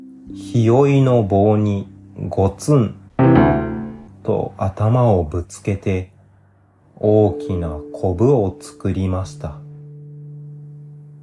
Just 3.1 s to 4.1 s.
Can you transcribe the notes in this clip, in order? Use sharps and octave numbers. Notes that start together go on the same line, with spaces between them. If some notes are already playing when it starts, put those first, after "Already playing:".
C3 E3
D2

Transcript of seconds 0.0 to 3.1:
日酔いの棒にゴツン